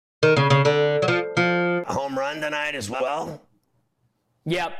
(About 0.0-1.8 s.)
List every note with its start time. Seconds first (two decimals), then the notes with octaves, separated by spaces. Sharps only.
0.23 D#3
0.37 C#3
0.50 C#3
0.65 D3
1.02 F#3
1.08 F3
1.37 F3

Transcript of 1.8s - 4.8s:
home run tonight as well? Yeah.